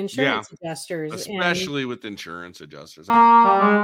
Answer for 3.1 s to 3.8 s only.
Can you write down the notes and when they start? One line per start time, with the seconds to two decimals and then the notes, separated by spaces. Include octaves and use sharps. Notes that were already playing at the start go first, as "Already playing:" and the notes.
Already playing: A#3
3.45 G3
3.61 G#3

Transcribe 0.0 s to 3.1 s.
insurance adjusters. and- especially with insurance adjusters.